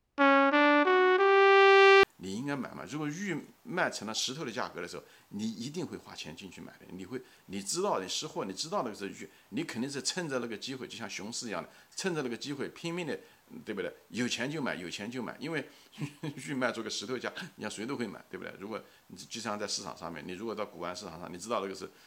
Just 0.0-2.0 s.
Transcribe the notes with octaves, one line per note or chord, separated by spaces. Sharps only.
C#4
D4
F#4
G4